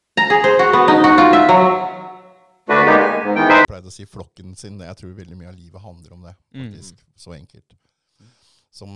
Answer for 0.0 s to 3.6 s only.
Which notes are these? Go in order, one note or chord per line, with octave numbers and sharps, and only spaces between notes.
A#5
G#4
C5
F#4
B3
D#4
F#4
F4
E5
F#3
D2 A3 D4 F#4 B4
G#3 A#3 B3 D#4 G4
G#5
G#2
D#3 E3 B3 G5
D#4 G#4 B4 C5 E5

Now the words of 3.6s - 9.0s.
pleide å si, flokken sin. Jeg tror veldig mye av livet handler om det. faktisk. Mm. Så enkelt. Som,